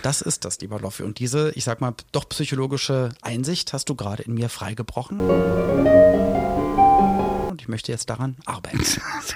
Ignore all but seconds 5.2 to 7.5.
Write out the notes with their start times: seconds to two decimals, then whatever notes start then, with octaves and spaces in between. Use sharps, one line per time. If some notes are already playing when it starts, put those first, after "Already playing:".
Already playing: F#2
5.29 F3 C#5
5.50 F#2
5.58 D5
5.69 C#3 C#5
5.78 D5
5.86 D#5
5.93 F#2
6.14 G3 E5
6.35 D2 F5
6.57 D3
6.77 D2 G5
6.99 G3 G#5
7.19 D2 G#5